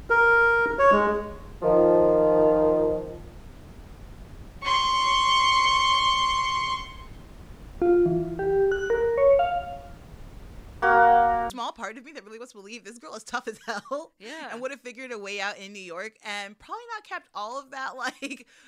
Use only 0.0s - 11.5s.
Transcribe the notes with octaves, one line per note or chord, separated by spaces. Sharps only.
A#4
C#5
G#3
D#3 F3
C6 C#6
F4
E3
G4
F#6
A#4
C#5
F5
A#3 F#4 A#4